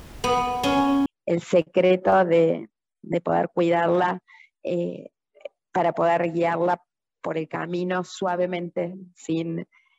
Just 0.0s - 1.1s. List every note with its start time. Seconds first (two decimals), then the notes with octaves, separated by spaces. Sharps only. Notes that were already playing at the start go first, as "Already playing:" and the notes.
0.24 B3
0.63 C#4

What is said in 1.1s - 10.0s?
secreto de, poder cuidarla eh, para poder guiarla por el camino suavemente, sin